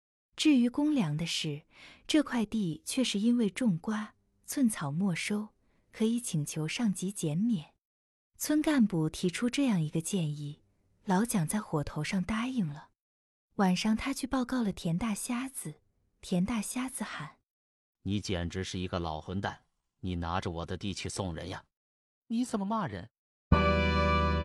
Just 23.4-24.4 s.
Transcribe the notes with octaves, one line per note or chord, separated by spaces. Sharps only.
D#2 F#3 G3 E4 B4 D5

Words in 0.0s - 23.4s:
至于公粮的事，这块地却是因为种瓜，寸草没收，可以请求上级减免。村干部提出这样一个建议，老蒋在火头上答应了。晚上，他去报告了田大瞎子。田大瞎子喊：“你简直是一个老混蛋！你拿着我的地去送人呀？你怎么骂人？”